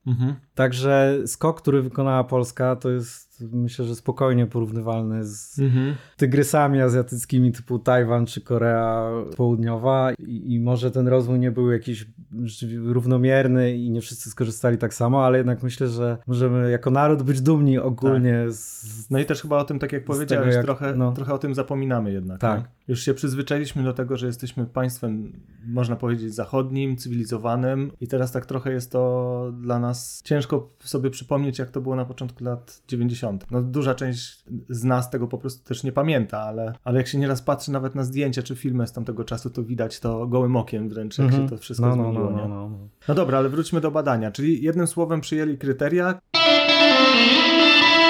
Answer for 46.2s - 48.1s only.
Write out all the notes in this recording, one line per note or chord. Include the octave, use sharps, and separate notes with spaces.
E4
D4
E4
D4
C4
A#3
E4
D4
E4